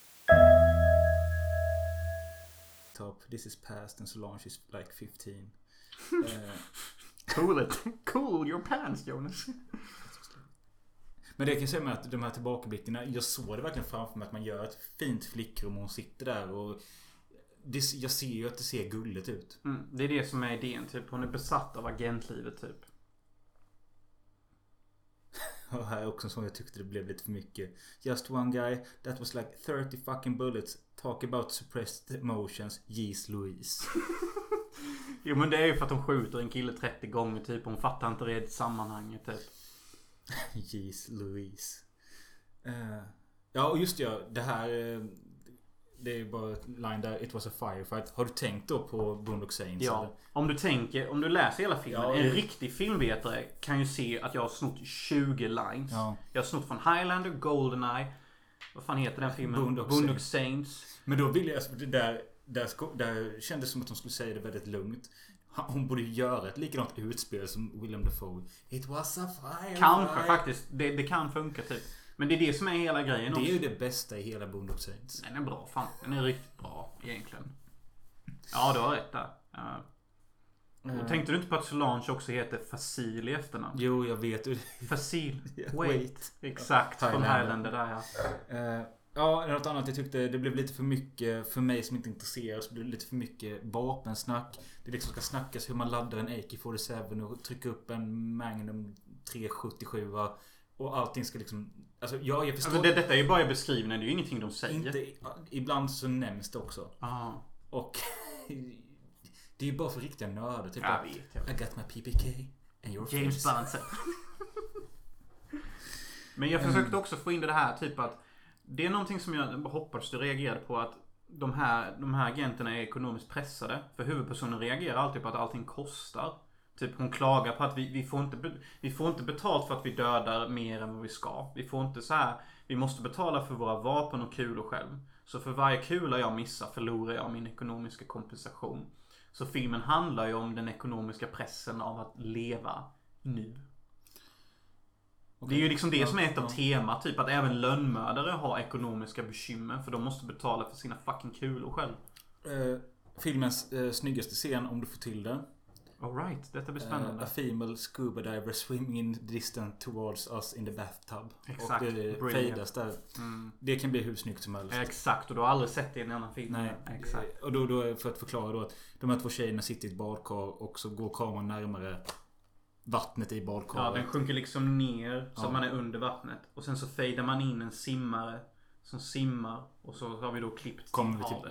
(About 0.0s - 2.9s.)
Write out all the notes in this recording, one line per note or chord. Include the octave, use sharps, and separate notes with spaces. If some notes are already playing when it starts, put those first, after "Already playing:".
E2 D#5 E5 G#6